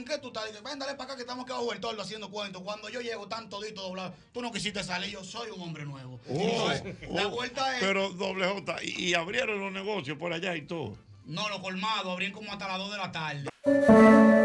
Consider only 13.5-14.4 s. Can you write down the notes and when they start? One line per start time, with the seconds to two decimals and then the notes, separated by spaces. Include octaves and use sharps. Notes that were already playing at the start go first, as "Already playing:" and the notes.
13.65 C#4 D5
13.80 D5
13.88 A3
13.95 E5
14.10 C#4 D5